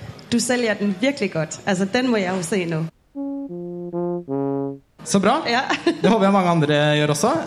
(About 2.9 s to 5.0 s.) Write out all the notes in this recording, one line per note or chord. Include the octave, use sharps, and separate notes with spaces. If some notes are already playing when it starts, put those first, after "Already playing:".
C#4
F3
F3
C#3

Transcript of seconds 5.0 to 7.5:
Så bra. Ja. Det håper jeg mange andre gjør også.